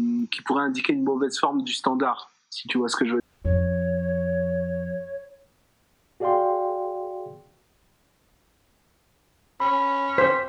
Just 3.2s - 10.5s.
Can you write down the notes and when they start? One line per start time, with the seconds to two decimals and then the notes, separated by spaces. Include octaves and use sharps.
3.45 F2 C#4 C#5
6.20 F#4 G#4 D5 F5 G5 C6
9.60 C#4 B5
10.18 C5 B6